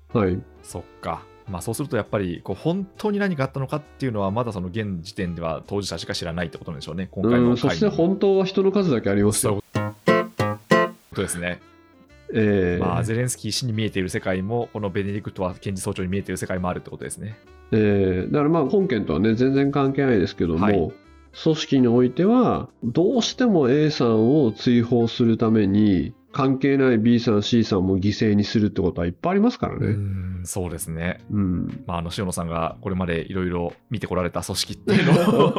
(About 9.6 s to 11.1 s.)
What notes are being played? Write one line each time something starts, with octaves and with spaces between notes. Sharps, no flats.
G#2
F3 A3
G#2
F3 A3